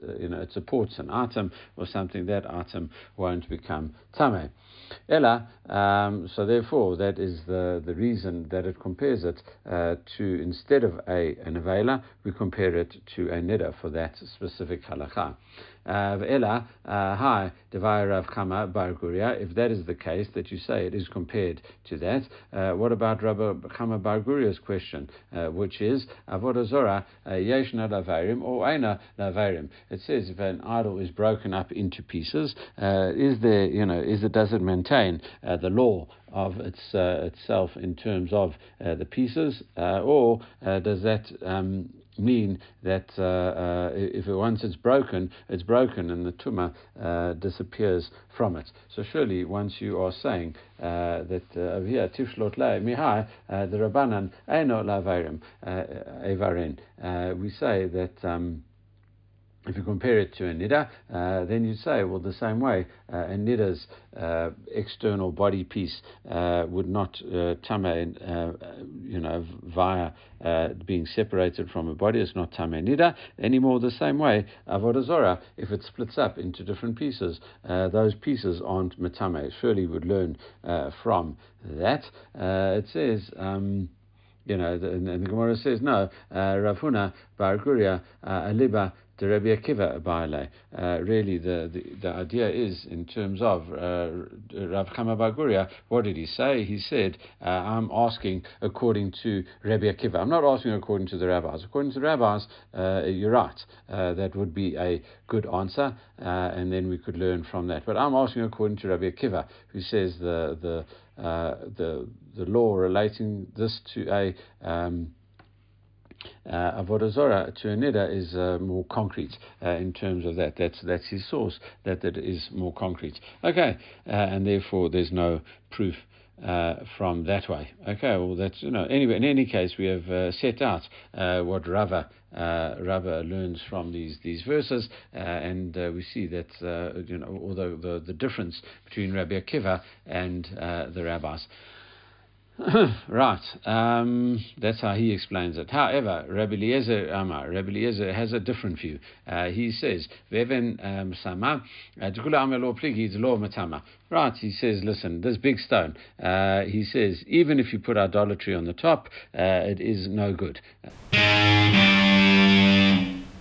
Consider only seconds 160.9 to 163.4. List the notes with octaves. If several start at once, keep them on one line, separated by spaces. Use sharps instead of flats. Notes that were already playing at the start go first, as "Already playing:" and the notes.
G#2 G#3
G2 D4